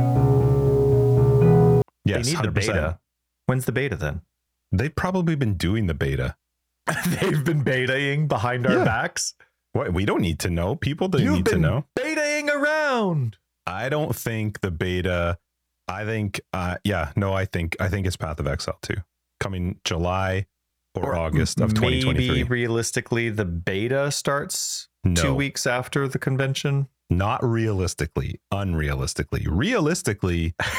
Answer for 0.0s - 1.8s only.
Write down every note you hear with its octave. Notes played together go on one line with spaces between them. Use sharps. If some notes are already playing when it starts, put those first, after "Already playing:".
Already playing: B2 B3 C#4 B4 C#5
C#2
C#2
B2
B2
C#2
E3 B3 B4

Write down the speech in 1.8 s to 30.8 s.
Yes, they need 100%. beta. When's the beta then? They've probably been doing the beta. They've been betaing behind our Yeah. backs. What we don't need to know. People don't You've need to know. betaing around. I don't think the beta. I think, uh, yeah, no, I think, I think it's Path of Exile too, coming July or, August of maybe 2023. realistically, the beta starts No, two weeks after the convention. not realistically, unrealistically. Realistically,